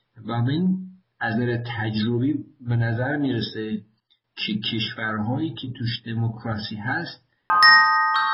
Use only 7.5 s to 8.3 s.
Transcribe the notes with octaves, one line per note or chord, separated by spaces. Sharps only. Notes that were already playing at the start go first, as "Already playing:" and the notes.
Already playing: A5 C6 D#6 G6
A#6
C#6 E6 G6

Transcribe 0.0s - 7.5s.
و این از نظر تجربی به نظر می‌رسه که کشورهایی که توش دموکراسی هست